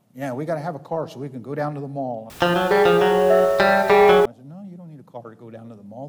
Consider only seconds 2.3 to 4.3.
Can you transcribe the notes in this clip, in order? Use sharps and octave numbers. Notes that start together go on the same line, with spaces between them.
F3 A5
F#3
G3 G#4
F3
F#3 C#5
E5
G3 A5
G3 G#4
F#3